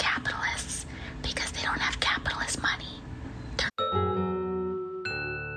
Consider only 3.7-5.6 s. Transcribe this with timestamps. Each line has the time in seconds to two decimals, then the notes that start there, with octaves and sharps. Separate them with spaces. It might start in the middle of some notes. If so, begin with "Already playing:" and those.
3.78 A4 C5 D5 D#5 E6
3.92 F#2 A2 F#4 G#4
4.14 E2 F#3
5.05 D2 A2 F#6 E7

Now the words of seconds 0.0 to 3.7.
capitalists because they don't have capitalist money. They're